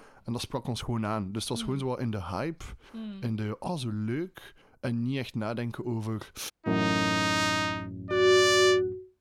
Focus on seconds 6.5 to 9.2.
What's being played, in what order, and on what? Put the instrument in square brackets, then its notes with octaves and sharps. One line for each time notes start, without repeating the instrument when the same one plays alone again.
[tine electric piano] A1 F#2 A2 [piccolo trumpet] D#4
[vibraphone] F#4 [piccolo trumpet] D5